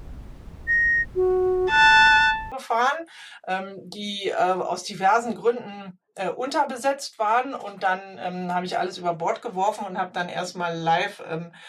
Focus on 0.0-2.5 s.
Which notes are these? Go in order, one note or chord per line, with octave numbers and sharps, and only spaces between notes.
A#6
F#4
A5 F#6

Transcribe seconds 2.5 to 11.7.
gefahren, ähm, die äh, aus diversen Gründen äh, unterbesetzt waren und dann ähm, habe ich alles über Bord geworfen und habe dann erstmal live ähm,